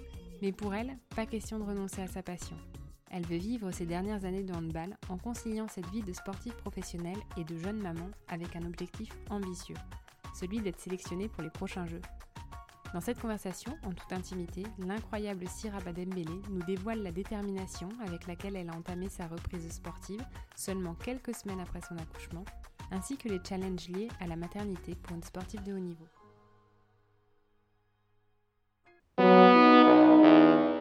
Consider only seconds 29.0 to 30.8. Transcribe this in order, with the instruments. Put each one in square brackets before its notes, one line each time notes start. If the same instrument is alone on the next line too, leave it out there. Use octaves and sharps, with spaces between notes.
[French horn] F#3 [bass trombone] B3
[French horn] D#4
[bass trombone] B1
E2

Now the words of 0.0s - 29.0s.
Mais pour elle, pas question de renoncer à sa passion. Elle veut vivre ses dernières années de handball en conciliant cette vie de sportive professionnelle et de jeune maman avec un objectif ambitieux, celui d'être sélectionnée pour les prochains Jeux. Dans cette conversation, en toute intimité, l'incroyable Sira Badembele nous dévoile la détermination avec laquelle elle a entamé sa reprise sportive seulement quelques semaines après son accouchement ainsi que les challenges liés à la maternité pour une sportive de haut niveau.